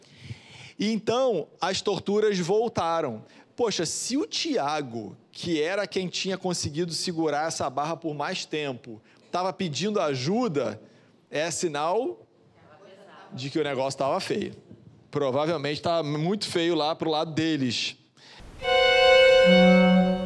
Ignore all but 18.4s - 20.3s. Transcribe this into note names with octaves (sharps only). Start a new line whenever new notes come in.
B4 C5 F#5
F#3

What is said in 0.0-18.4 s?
Então as torturas voltaram. Poxa, se o Tiago, que era quem tinha conseguido segurar essa barra por mais tempo, estava pedindo ajuda, é sinal de que o negócio estava feio. Provavelmente estava muito feio lá para o lado deles.